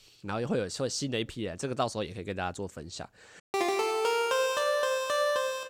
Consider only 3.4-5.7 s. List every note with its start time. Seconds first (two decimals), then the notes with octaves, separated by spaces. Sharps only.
3.54 G4
3.61 F4
3.68 G4
3.79 A4
4.05 A#4
4.31 C5
4.57 D5
4.83 C5
5.10 D5
5.36 C5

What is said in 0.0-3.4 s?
然后又会有会新的一批人，这个到时候也可以跟大家做分享。